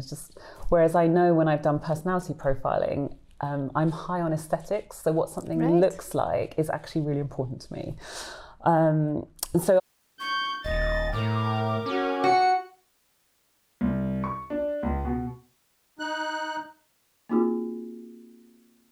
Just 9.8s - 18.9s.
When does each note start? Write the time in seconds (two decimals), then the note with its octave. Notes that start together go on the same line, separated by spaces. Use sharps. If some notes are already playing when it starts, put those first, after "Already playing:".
10.20 C#6 G6
10.64 D#1 D#5 A6
11.13 A2 A#4 A#5 D6
11.86 C#4 F#4 A#4
12.24 F#4 C#7
13.81 C2
14.24 C#6
14.50 D4
14.83 C#2
15.05 B2
15.99 D#4 F#6
17.29 A#3 C4 D#4 F4 F#4 G#4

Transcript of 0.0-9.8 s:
It's just, whereas I know when I've done personality profiling, um, I'm high on aesthetics. So what something Right. looks like is actually really important to me. Um, and so